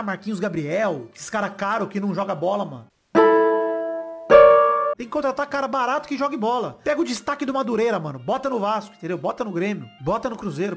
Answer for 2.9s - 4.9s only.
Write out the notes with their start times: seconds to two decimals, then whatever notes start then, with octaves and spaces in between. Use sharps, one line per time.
3.15 E4 A4 B5
4.30 A#4 C#5 D5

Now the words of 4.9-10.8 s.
Tem que contratar cara barato que jogue bola. Pega o destaque do Madureira, mano. Bota no Vasco, entendeu? Bota no Grêmio, bota no Cruzeiro.